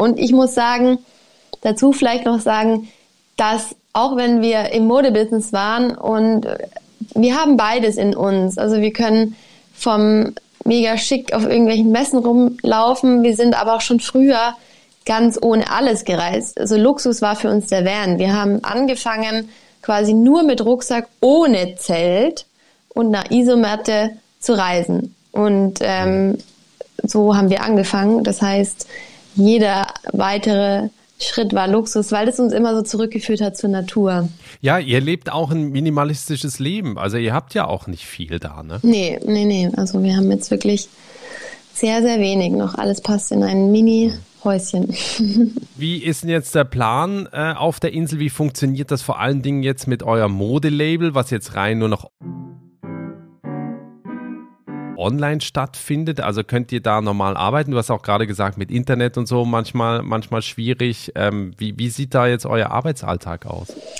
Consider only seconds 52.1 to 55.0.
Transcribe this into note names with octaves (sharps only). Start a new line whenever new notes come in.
E2 C3 F3
G#2 E3 G3 C4
D3 G3 A#3 C#4 F#4
G3 B3 D#4
D3 G3 B3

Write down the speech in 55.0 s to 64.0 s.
online stattfindet? Also könnt ihr da normal arbeiten? Du hast auch gerade gesagt, mit Internet und so manchmal, manchmal schwierig. Ähm, wie, wie sieht da jetzt euer Arbeitsalltag aus?